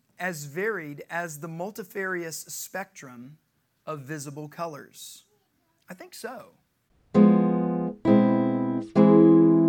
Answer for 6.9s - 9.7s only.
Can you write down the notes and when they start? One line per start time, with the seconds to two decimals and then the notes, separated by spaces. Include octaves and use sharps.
7.14 F3 G#3 B3
8.05 B2 G#3 C4 E4
8.95 E3 G#3 C4 E4 G#4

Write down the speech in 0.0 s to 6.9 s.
as varied as the multifarious spectrum of visible colors? I think so.